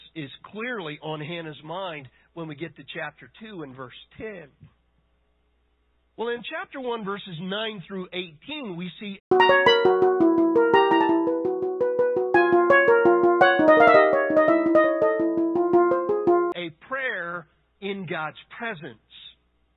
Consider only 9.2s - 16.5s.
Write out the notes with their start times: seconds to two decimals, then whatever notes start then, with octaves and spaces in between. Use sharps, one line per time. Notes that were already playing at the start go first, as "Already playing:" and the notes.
9.31 F#4
9.40 A#5
9.49 C#5
9.66 A#4 B5
9.85 F#4
10.02 F#4
10.20 E4
10.38 E4
10.56 A#4
10.74 G4 A#5
10.91 E4 A#5
11.01 A5
11.09 E4
11.27 B4
11.45 F#4
11.62 F#4
11.81 B4
11.99 B4
12.16 F#4
12.34 F4 G#5
12.52 F4
12.70 C#5
12.88 A#4
13.05 F4
13.23 F4
13.41 C#5 F#5
13.59 D#4
13.68 D#5
13.77 A#4 F5
13.87 E5
13.94 G4 D#5
14.13 C#5
14.30 D#4
14.37 D#5
14.48 E4 E5
14.66 E4
14.75 D#5
14.84 C#5
15.02 A4 D#5
15.20 E4
15.38 E4
15.55 F4
15.73 F4
15.91 C5
16.09 G#4
16.27 F4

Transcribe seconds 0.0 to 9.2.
is clearly on Hannah's mind when we get to chapter 2 and verse 10. Well, in chapter 1, verses 9 through 18, we see